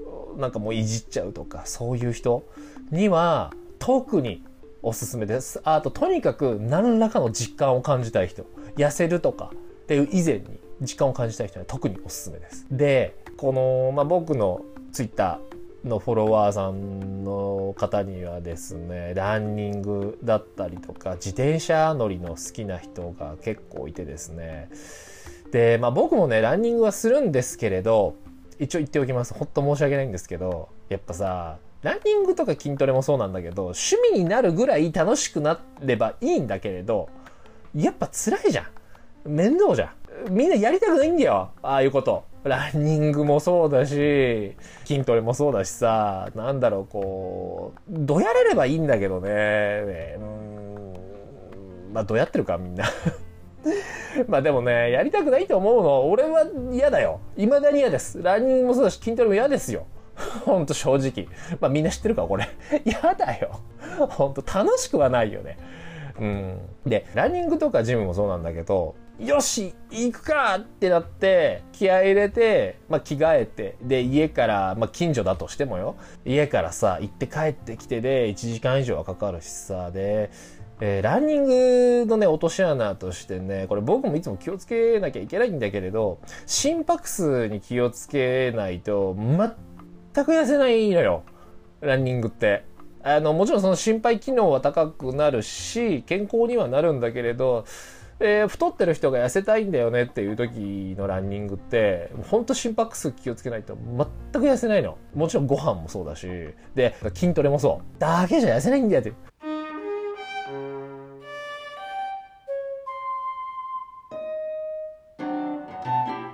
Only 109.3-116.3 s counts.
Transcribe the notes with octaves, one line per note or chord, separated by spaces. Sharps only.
D#4
G#4
G5
C#3
D5
G5
C#5
C6
D#5
D#3 F#3 C4 D4
F#2 F#3
B2 B3 A5 A#5
C4 E4 G4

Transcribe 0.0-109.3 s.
なんかもういじっちゃうとか、そういう人には、特におすすめです。あと、とにかく何らかの実感を感じたい人。痩せるとかっていう以前に、時間を感じたい人には特におすすめです。で、この、まあ、僕のツイッターのフォロワーさんの方にはですね、ランニングだったりとか、自転車乗りの好きな人が結構いてですね。で、まあ僕もね、ランニングはするんですけれど、一応言っておきます。ほんと申し訳ないんですけど、やっぱさ、ランニングとか筋トレもそうなんだけど、趣味になるぐらい楽しくなればいいんだけれど、やっぱ辛いじゃん。面倒じゃん。みんなやりたくないんだよ。ああいうこと。ランニングもそうだし、筋トレもそうだしさ、なんだろう、こう、どやれればいいんだけどね。ねうん。まあ、どやってるか、みんな。まあでもね、やりたくないと思うの、俺は嫌だよ。未だに嫌です。ランニングもそうだし、筋トレも嫌ですよ。ほんと正直。まあみんな知ってるか、これ。嫌だよ。ほんと楽しくはないよね。うん。で、ランニングとかジムもそうなんだけど、よし行くかってなって、気合入れて、まあ、着替えて、で、家から、まあ、近所だとしてもよ、家からさ、行って帰ってきてで、1時間以上はかかるしさ、で、えー、ランニングのね、落とし穴としてね、これ僕もいつも気をつけなきゃいけないんだけれど、心拍数に気をつけないと、全く痩せないのよ。ランニングって。あの、もちろんその心肺機能は高くなるし、健康にはなるんだけれど、えー、太ってる人が痩せたいんだよねっていう時のランニングって、ほんと心拍数気をつけないと全く痩せないの。もちろんご飯もそうだし、で、筋トレもそう。だけじゃ痩せないんだよって。